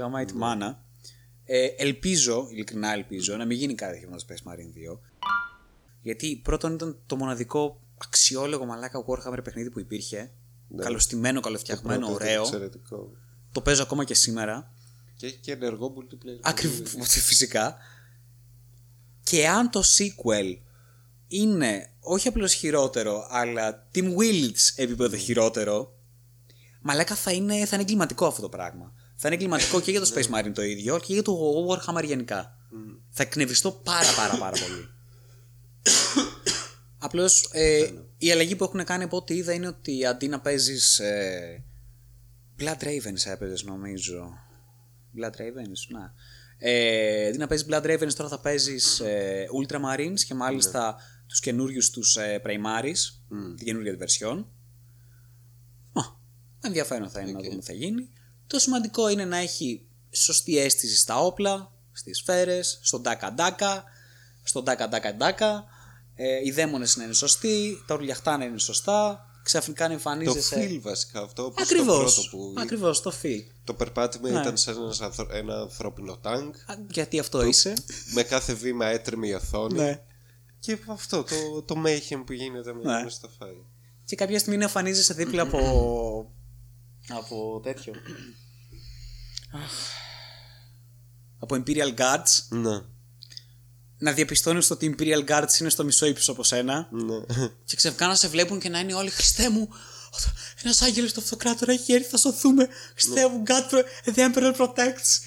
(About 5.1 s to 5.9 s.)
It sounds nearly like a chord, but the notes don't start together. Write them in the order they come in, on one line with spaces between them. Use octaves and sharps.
B5 D6 F6